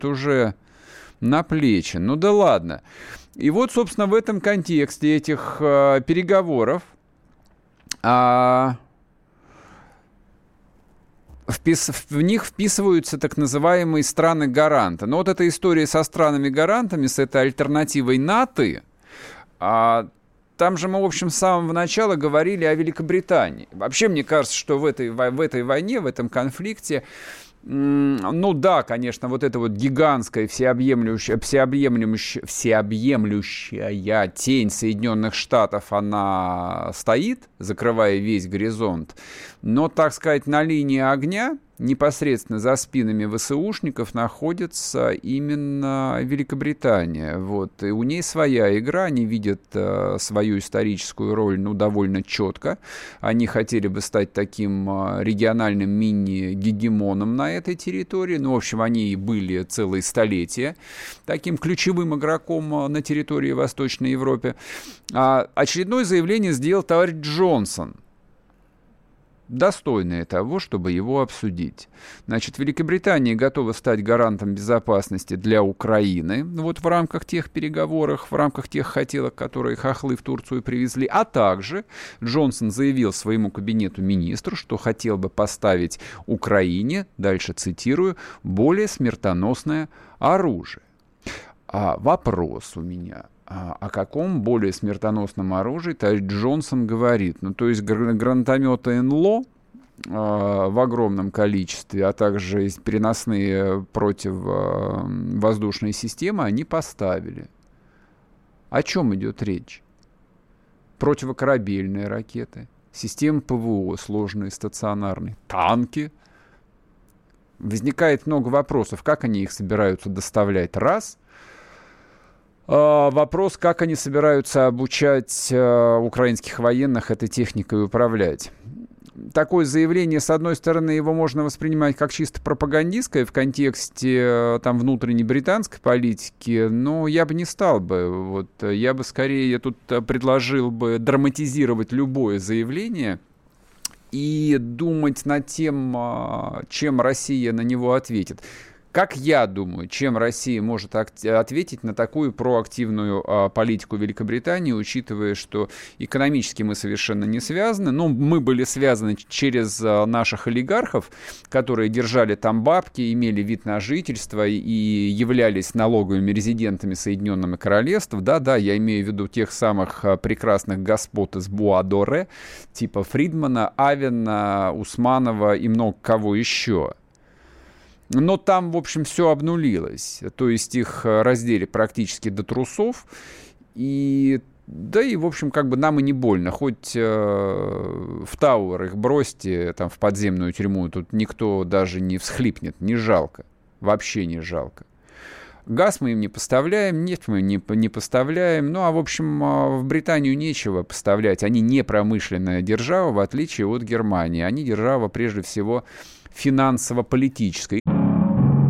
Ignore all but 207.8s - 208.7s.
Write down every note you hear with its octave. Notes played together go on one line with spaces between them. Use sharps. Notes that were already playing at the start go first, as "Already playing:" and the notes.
F3 G#3 A#3 C#4
F#3
A#2 C#3 A3